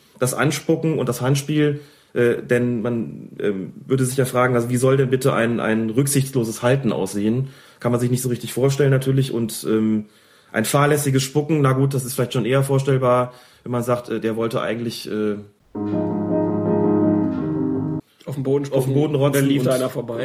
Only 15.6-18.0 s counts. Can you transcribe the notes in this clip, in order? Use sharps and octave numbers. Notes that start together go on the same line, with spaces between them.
G#2
F3 G#3 D#4
G#2
F3 G#3 D#4
G#2
F3 G#3 D#4
G#2
F3 G#3 D#4
F2
C3 D#3
F2
C3 D#3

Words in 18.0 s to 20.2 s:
Auf dem Boden auf den Boden rotzen. Dann lief da einer vorbei.